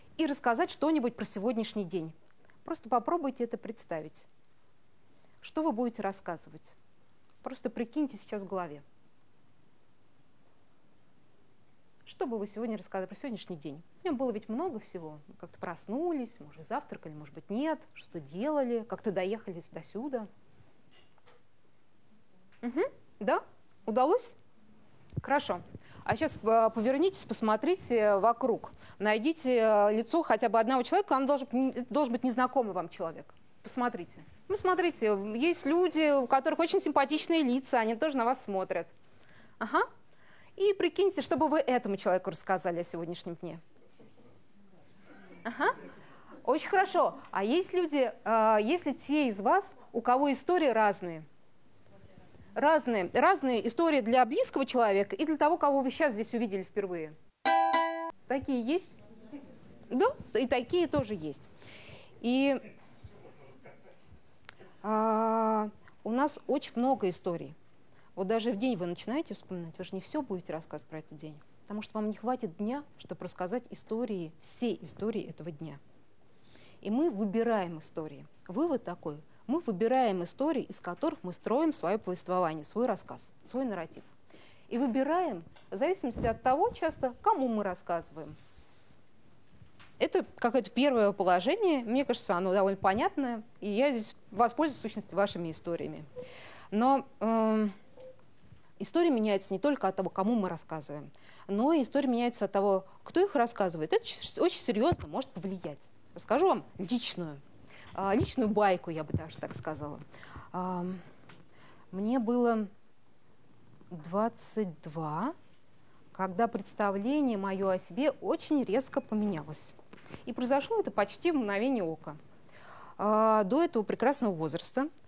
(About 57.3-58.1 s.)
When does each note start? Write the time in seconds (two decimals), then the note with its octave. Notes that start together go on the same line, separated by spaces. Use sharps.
57.45 E4 G5
57.73 E4 B5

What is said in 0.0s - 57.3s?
и рассказать что-нибудь про сегодняшний день. Просто попробуйте это представить. Что вы будете рассказывать? Просто прикиньте сейчас в голове. Что бы вы сегодня рассказали про сегодняшний день? У него было ведь много всего. Как-то проснулись, может, завтракали, может быть, нет, что-то делали, как-то доехали до сюда. Угу. Да? Удалось? Хорошо. А сейчас э, повернитесь, посмотрите вокруг. Найдите э, лицо хотя бы одного человека, он должен, должен быть незнакомый вам человек. Посмотрите. Ну, смотрите, есть люди, у которых очень симпатичные лица, они тоже на вас смотрят. Ага, и прикиньте, что бы вы этому человеку рассказали о сегодняшнем дне. Ага. Очень хорошо. А есть люди, э, есть ли те из вас, у кого истории разные? Разные. Разные истории для близкого человека и для того, кого вы сейчас здесь увидели впервые.